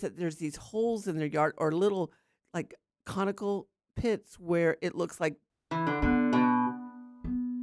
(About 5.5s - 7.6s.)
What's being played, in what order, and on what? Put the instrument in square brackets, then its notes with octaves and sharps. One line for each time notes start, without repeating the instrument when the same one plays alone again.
[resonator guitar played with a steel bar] E3
D3
[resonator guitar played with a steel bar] D3 [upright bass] B3
[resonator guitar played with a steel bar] B2
[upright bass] B3